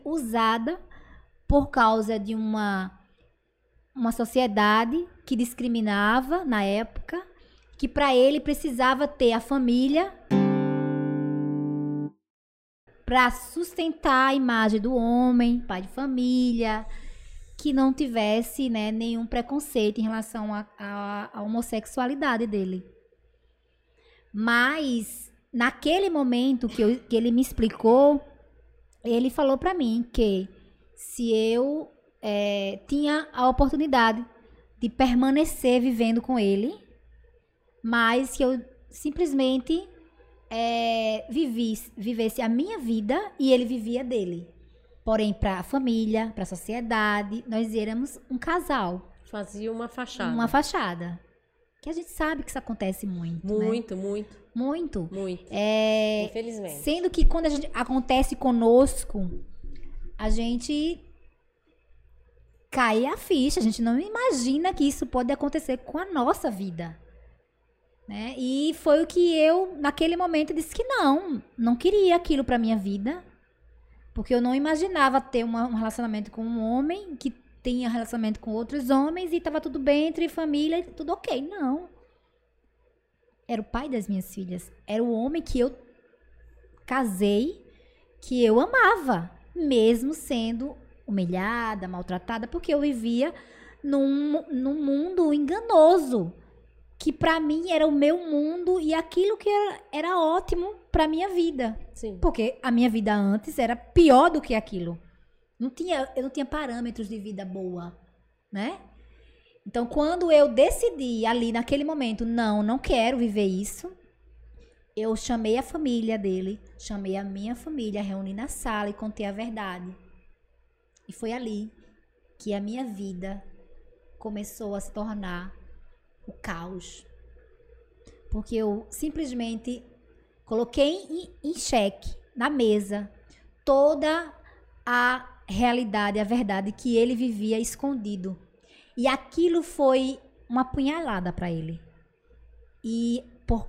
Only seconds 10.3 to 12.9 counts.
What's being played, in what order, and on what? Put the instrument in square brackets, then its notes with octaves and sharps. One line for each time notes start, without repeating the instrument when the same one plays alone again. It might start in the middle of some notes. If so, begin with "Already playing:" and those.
[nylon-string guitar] D3 G3 C4